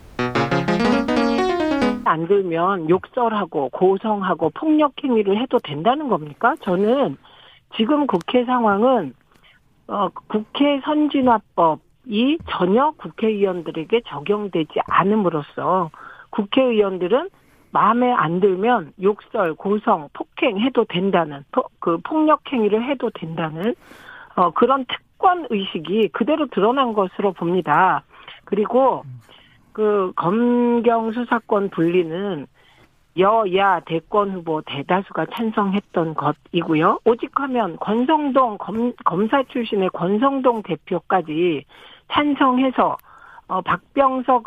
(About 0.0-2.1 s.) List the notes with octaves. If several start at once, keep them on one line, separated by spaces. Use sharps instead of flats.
B2
A#2 C#3
C#3 F3
F3 G#3
A#3
G#3 B3
A#3 C#4
B3 D#4
A#3 C#4
F#4
F4
D#4
C#4
G#3 B3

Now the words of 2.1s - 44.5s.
안 들면 욕설하고 고성하고 폭력 행위를 해도 된다는 겁니까? 저는 지금 국회 상황은 어, 국회 선진화법이 전혀 국회의원들에게 적용되지 않음으로써 국회의원들은 마음에 안 들면 욕설, 고성, 폭행해도 된다는 그 폭력 행위를 해도 된다는 어, 그런 특권 의식이 그대로 드러난 것으로 봅니다. 그리고 그 검경 수사권 분리는 여야 대권 후보 대다수가 찬성했던 것이고요. 오직하면 권성동 검, 검사 출신의 권성동 대표까지 찬성해서 어, 박병석